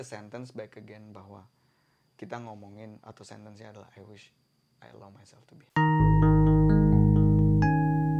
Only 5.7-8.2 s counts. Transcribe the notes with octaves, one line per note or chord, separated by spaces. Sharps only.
D#3 A#5
G#1
D#3
D#3
G#3
G#2
D#3
D#3
C#4 G#5